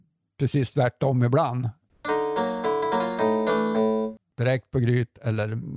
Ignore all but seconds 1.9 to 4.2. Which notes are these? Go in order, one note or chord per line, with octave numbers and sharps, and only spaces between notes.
D4
D3 D#4
F#3 A#3
D3 E4
E4
F#3 A#3
F4
A2 D#4
E3 A3 D4
A2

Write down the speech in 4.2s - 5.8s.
Direkt på gryt eller